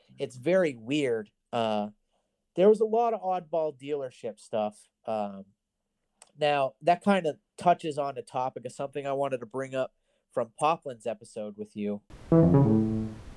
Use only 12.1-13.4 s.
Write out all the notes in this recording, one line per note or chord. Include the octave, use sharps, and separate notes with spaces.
E3
F2
C#3
A2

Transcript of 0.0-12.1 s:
it's very weird. Uh, there was a lot of oddball dealership stuff. Um, now that kind of touches on the topic of something I wanted to bring up from Poplin's episode with you.